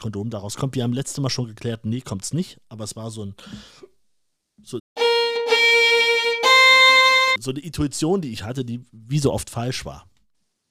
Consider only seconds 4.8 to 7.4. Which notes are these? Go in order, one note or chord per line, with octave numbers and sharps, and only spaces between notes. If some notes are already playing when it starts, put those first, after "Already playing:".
A#4
A#4
C5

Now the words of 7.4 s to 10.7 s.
so eine Intuition, die ich hatte, die wie so oft falsch war.